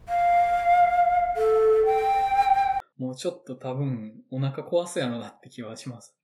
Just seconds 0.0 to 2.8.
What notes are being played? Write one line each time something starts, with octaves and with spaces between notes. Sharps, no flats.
F5
A4
G5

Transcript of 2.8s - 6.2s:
もうちょっと多分お腹壊すやろなって気はします。